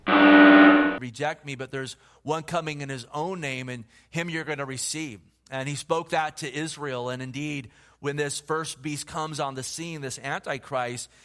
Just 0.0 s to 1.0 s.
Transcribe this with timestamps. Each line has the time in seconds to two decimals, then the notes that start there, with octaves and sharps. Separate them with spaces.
0.08 F#2 D4